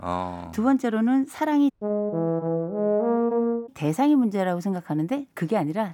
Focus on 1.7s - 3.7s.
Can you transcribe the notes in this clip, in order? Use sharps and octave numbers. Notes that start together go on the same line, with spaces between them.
G#3
E3
E3
G#3
A#3
A#3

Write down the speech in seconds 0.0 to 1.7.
어. 두 번째로는 사랑이